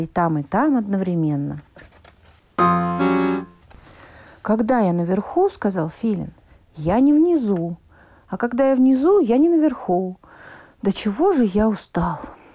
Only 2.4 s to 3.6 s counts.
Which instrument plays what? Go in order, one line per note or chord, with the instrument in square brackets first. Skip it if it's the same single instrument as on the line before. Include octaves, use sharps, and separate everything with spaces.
[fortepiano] F2 F4 D#6
[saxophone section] F#3 G3 C#4